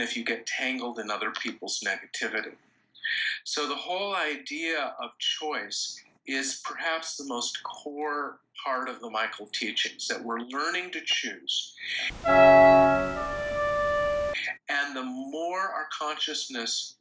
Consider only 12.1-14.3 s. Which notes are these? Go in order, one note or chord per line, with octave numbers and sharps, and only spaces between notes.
C#3 F#3 C#4 E5
D5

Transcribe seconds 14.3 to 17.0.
And the more our consciousness